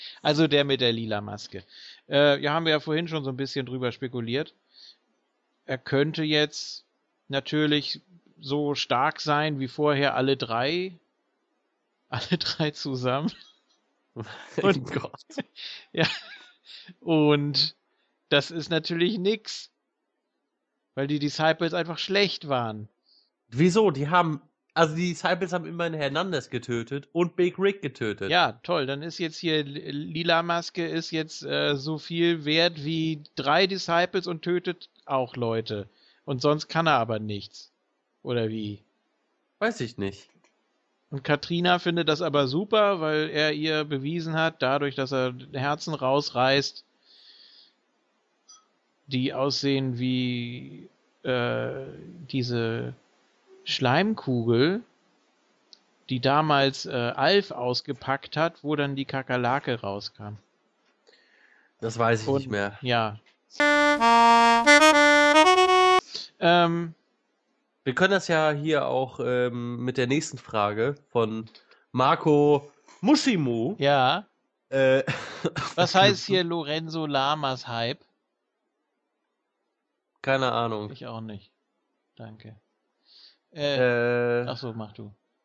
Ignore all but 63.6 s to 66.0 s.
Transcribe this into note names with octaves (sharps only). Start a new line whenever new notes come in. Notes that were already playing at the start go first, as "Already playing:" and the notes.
Already playing: D4
A#3
D4
D#4
D4
D#4
F#4
F#4
F#4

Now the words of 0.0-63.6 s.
also der mit der lila Maske. Äh, ja, haben wir ja vorhin schon so ein bisschen drüber spekuliert. Er könnte jetzt natürlich so stark sein wie vorher alle drei. Alle drei zusammen. oh Gott. Ja. Und das ist natürlich nix. Weil die Disciples einfach schlecht waren. Wieso? Die haben Also die Disciples haben immerhin Hernandez getötet und Big Rick getötet. Ja, toll. Dann ist jetzt hier Lila Maske ist jetzt äh, so viel wert wie drei Disciples und tötet auch Leute. Und sonst kann er aber nichts. Oder wie? Weiß ich nicht. Und Katrina findet das aber super, weil er ihr bewiesen hat, dadurch, dass er Herzen rausreißt, die aussehen wie äh, diese Schleimkugel, die damals äh, Alf ausgepackt hat, wo dann die Kakerlake rauskam. Das weiß ich Und- nicht mehr. Ja.